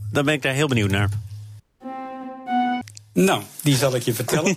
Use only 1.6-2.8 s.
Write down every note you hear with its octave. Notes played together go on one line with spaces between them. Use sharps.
C4
B3 F#5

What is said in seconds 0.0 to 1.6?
dan ben ik daar heel benieuwd naar.